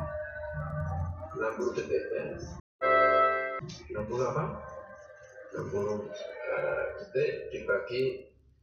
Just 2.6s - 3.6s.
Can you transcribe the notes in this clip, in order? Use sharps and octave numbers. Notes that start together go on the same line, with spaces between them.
D2 G4 C5 E5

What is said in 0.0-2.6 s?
60 detik ya.